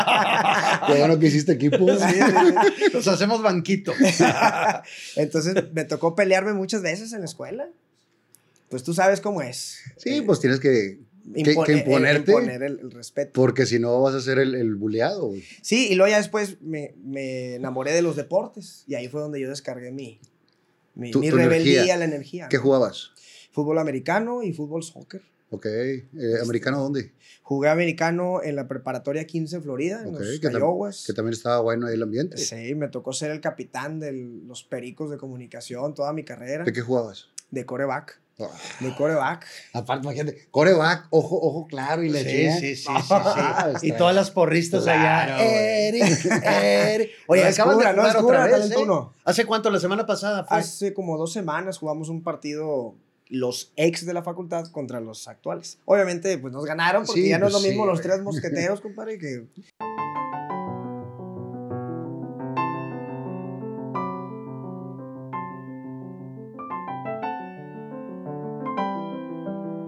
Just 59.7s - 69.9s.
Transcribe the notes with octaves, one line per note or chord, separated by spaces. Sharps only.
A3 A5 C6
D3 A5 C6
C4 A5 C6
D3 F#5 A5
F#3 G5 B5
B2
B3
B2
F#3
B2
B3
B2
E3
C3
B3
C3
E3 A5 C6
C3
B3
C3
F#3
C3
A3
C3
F#3 B5 D6
C3
A3
C3
F#3
C3
C4
C3
F#3 A5 C6
C3
C4
C3
F#3
C3
A3
C4 D6
F#3 A5 C6
C3 G5 B5
A3 E5 G5
C4 F#5 A5
F#3
D3
A3
C4
F#3
D3
A3
C4
C6
G3 G5 B5
E3
C4
E3
G3
E3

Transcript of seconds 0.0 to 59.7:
Qué bueno que hiciste equipo. Sí, sí, sí. Nos hacemos banquito. Entonces me tocó pelearme muchas veces en la escuela. Pues tú sabes cómo es. Sí, Eh, pues tienes que, que- que impone- eh, imponerte. imponer el, el respeto. Porque si no vas a ser el, el buleado. güey. Sí, y luego ya después me, me enamoré de los deportes y ahí fue donde yo descargué mi, mi, Tu- mi tu rebeldía, energía. la energía. ¿Qué jugabas? Fútbol americano y fútbol soccer. Ok. eh, ¿Americano dónde? Jugué americano en la preparatoria 15 Florida, en Ok, los que, que también estaba bueno ahí el ambiente. Sí, me tocó ser el capitán de los pericos de comunicación toda mi carrera. ¿De qué jugabas? De coreback. De coreback. Aparte, imagínate, coreback, ojo, ojo claro y le Sí, sí, sí, sí, sí. Y todas las porristas allá. Eric, Eric. Oye, cura, de jugar otra vez, ¿eh? ¿Hace cuánto? La semana pasada fue. Hace como dos semanas jugamos un partido los ex de la facultad contra los actuales. Obviamente, pues nos ganaron porque Sí, ya no es pues lo mismo sí, los tres mosqueteros, compadre, que